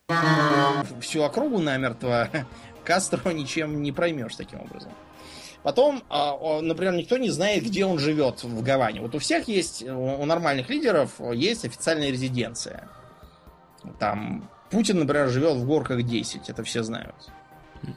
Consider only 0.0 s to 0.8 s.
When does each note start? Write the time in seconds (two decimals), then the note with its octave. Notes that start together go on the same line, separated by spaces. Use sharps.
0.09 E3
0.22 D#3
0.37 D3
0.50 C#3